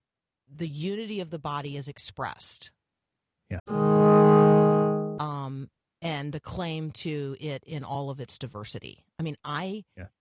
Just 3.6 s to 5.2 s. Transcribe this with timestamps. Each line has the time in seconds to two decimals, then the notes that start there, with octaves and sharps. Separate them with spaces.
3.72 D#3 G#3